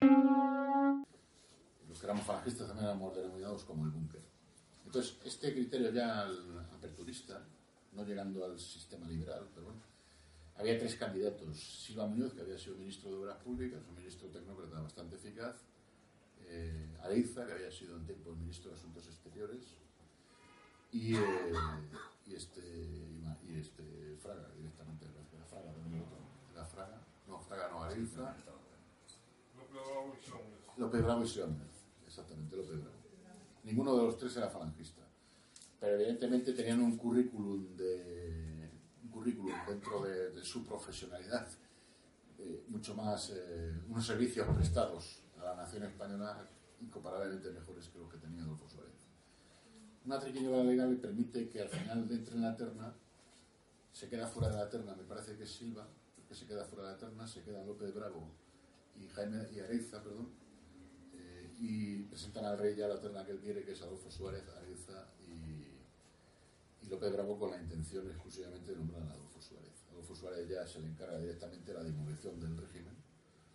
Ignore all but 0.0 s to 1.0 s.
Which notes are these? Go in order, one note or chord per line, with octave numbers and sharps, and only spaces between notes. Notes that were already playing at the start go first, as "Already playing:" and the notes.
C4 C#4